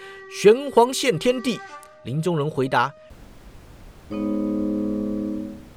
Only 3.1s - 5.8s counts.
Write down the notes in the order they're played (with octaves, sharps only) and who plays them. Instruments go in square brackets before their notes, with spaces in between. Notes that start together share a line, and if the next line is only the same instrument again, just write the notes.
[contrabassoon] G#2 [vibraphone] B3 D#4 C#5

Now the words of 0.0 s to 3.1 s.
：“玄黄现天地。”林中人回答